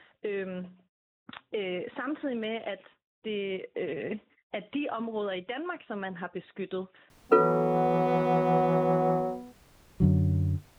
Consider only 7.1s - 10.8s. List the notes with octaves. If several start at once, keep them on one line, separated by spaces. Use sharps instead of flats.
E3 F#3 B3 F4 A4 B4
F#2 D3 F#3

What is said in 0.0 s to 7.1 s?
Øhm, øh, samtidig med, at det, øh, at de områder i Danmark, som man har beskyttet,